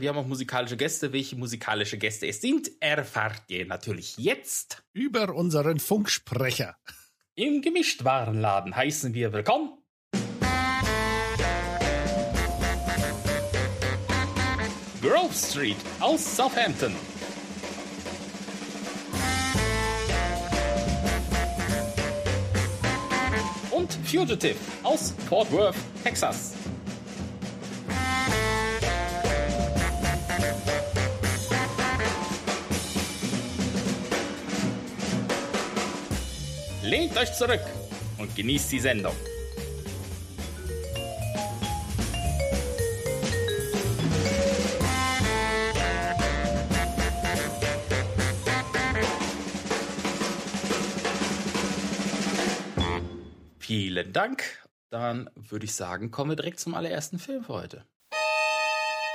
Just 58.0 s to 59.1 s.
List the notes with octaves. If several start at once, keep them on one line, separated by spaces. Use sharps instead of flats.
D#5 A5